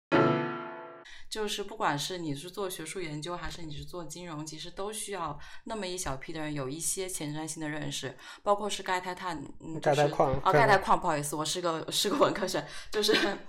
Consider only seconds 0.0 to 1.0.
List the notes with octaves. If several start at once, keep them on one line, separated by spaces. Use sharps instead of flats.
B2 D3 E3 F3 A3 C#4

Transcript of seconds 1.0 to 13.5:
就是不管是你是做学术研究，还是你是做金融，其实都需要那么一小批的人有一些前瞻性的认识，包括是钙钛碳，嗯，钙钛矿哦，钙钛矿，不好意思，我是个是个文科生，就是